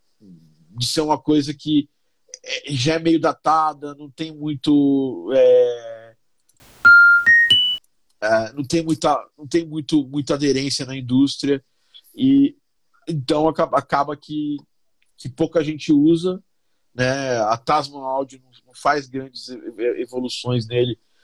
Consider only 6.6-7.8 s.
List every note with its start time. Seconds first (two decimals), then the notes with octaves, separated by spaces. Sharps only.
6.85 F6
7.26 A#6
7.50 F#7